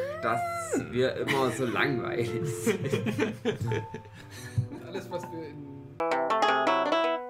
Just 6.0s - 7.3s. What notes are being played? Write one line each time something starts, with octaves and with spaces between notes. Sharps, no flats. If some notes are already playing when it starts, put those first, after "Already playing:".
Already playing: E3
C3
A3
G#4
C3
F#3 E4
D4
E4
B3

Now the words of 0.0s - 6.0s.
dass wir immer so langweilig sind. Alles, was wir in